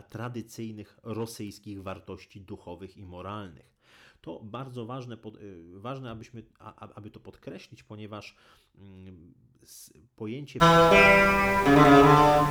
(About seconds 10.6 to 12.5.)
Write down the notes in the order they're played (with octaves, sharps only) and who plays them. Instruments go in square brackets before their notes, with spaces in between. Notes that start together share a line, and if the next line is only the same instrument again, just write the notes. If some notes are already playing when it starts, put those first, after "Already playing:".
Already playing: [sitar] E3
G3
C#3
D3
C#3
D3